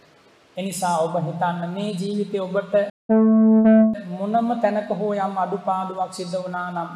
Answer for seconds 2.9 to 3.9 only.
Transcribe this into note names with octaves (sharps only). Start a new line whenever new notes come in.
A3
A3